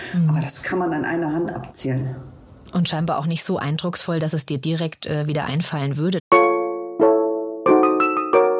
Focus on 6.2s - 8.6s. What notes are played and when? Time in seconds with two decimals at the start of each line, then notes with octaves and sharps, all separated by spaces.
6.32 F4 A4 C#5 C#6
7.00 E4 A4 C#5
7.66 D#4 F#4 A4 C5 D6
7.83 D#6
8.00 E6
8.17 D#6
8.33 F#4 A#4 C#5 D6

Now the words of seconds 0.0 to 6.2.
mhm. aber das kann man an einer Hand abzählen. Und scheinbar auch nicht so eindrucksvoll, dass es dir direkt äh, wieder einfallen würde.